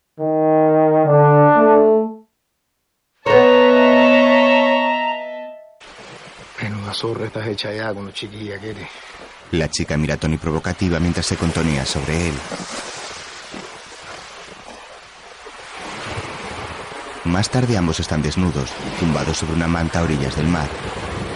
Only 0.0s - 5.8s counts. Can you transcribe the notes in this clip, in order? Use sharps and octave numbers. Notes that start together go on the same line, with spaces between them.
D#3
D3 D4
A3
B3 C5 C#5 D#5 E5 A5 A#5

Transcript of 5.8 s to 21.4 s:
En una zorra estás hecha ya con los chiquilla que eres. La chica mira a Tony provocativa mientras se contonea sobre él. Más tarde ambos están desnudos, tumbados sobre una manta a orillas del mar.